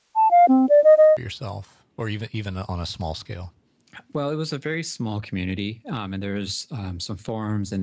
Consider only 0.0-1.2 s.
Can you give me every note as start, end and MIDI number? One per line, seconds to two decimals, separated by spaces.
0.16 0.31 81
0.31 0.46 77
0.48 0.66 60
0.69 0.83 74
0.84 0.94 75
0.98 1.13 75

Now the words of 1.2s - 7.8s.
yourself, or even even on a small scale? Well, it was a very small community, um, and there was um, some forums, and